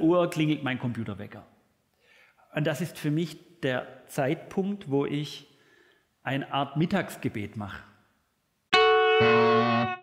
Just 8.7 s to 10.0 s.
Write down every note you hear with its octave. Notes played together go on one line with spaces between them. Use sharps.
F#4 A4
A#2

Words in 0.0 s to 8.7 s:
Uhr klingelt mein Computerwecker. Und das ist für mich der Zeitpunkt, wo ich eine Art Mittagsgebet mache.